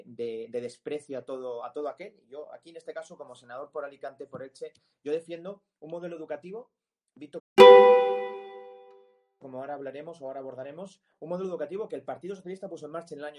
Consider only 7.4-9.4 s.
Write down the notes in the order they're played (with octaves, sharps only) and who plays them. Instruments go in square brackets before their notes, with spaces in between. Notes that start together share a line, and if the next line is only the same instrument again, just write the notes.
[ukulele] G4 B4